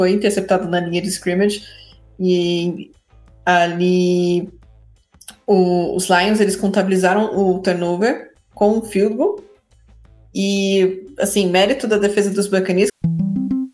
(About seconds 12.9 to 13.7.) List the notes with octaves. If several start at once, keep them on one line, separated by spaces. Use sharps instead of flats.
E3
G3
C4
C4